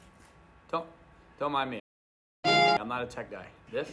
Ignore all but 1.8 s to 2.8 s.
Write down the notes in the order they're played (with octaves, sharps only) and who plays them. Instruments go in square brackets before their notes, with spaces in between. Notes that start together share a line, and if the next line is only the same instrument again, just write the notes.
[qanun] F3 G#3 [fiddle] F5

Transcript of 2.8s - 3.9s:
I'm not a tech guy. This?